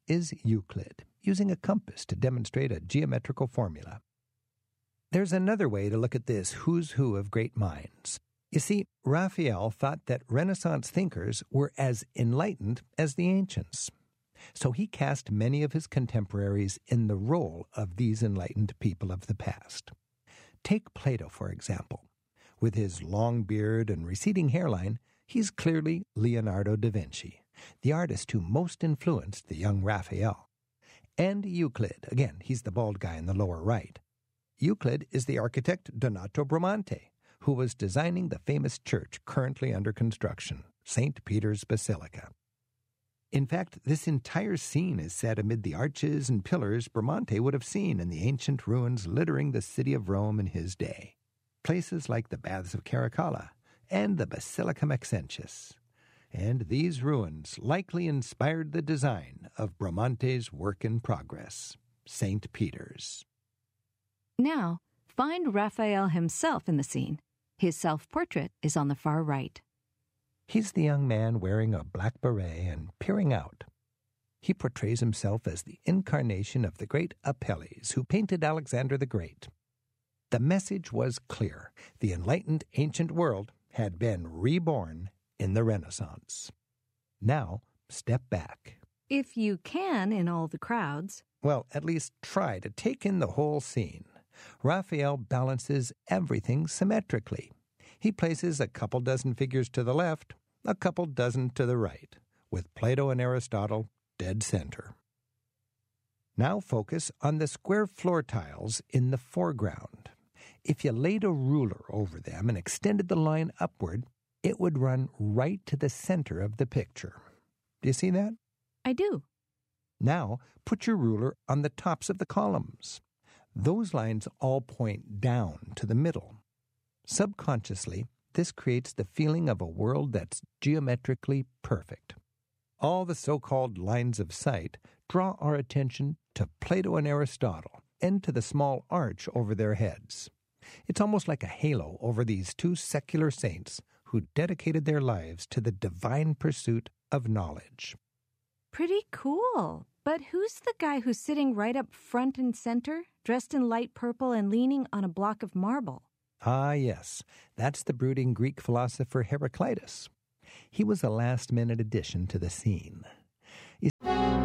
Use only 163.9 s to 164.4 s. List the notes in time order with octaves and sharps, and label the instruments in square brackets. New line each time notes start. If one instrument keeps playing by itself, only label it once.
[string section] B1 B2 G3 C4 F#4 G#4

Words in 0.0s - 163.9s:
is Euclid, using a compass to demonstrate a geometrical formula. There's another way to look at this who's who of great minds. You see, Raphael thought that Renaissance thinkers were as enlightened as the ancients. So he cast many of his contemporaries in the role of these enlightened people of the past. Take Plato, for example. With his long beard and receding hairline, He's clearly Leonardo da Vinci, the artist who most influenced the young Raphael. And Euclid, again, he's the bald guy in the lower right. Euclid is the architect Donato Bramante, who was designing the famous church currently under construction, St. Peter's Basilica. In fact, this entire scene is set amid the arches and pillars Bramante would have seen in the ancient ruins littering the city of Rome in his day. Places like the Baths of Caracalla, and the Basilica Maxentius. And these ruins likely inspired the design of Bramante's work in progress, St. Peter's. Now, find Raphael himself in the scene. His self portrait is on the far right. He's the young man wearing a black beret and peering out. He portrays himself as the incarnation of the great Apelles who painted Alexander the Great. The message was clear the enlightened ancient world had been reborn in the Renaissance. Now, step back. If you can in all the crowds. Well, at least try to take in the whole scene. Raphael balances everything symmetrically. He places a couple dozen figures to the left, a couple dozen to the right, with Plato and Aristotle dead center. Now focus on the square floor tiles in the foreground. If you laid a ruler over them and extended the line upward, it would run right to the center of the picture. Do you see that? I do. Now put your ruler on the tops of the columns. Those lines all point down to the middle. Subconsciously, this creates the feeling of a world that's geometrically perfect. All the so called lines of sight draw our attention to Plato and Aristotle and to the small arch over their heads. It's almost like a halo over these two secular saints who dedicated their lives to the divine pursuit of knowledge. Pretty cool. But who's the guy who's sitting right up front and center, dressed in light purple and leaning on a block of marble? Ah, yes. That's the brooding Greek philosopher Heraclitus. He was a last minute addition to the scene. You